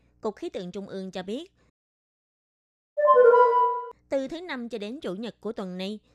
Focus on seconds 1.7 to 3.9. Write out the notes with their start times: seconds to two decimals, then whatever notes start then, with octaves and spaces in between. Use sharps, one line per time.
2.97 D5
3.06 C6
3.15 B4
3.23 A#4
3.32 B5